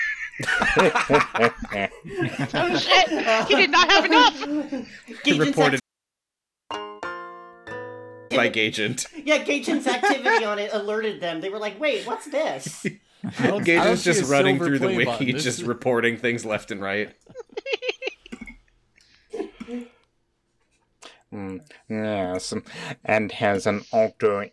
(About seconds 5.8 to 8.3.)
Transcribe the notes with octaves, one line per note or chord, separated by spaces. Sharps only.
G#3 D#4 C6 F7
F3 A#3 C6 F6 A6
A2 B3 A6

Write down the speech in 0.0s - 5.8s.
oh shit, he did not have enough. Gaijin's Reported